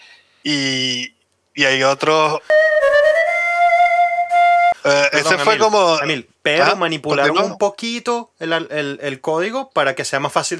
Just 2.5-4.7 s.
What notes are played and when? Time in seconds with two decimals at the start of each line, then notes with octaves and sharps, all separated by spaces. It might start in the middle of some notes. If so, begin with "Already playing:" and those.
Already playing: D#5
2.81 C#5
2.91 D5
3.03 D#5
3.14 E5
3.25 F5
4.31 F5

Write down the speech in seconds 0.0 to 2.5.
Y, y hay otros...